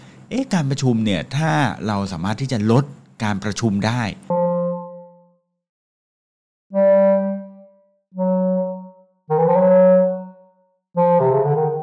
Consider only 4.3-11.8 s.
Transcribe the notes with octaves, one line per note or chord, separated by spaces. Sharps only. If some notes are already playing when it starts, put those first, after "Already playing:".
Already playing: F3
G3
F#3
D#3
E3
F3
F#3
F3
C3
C#3
D3
D#3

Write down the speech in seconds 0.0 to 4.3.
เอ๊ะการประชุมเนี่ยถ้าเราสามารถที่จะลดการประชุมได้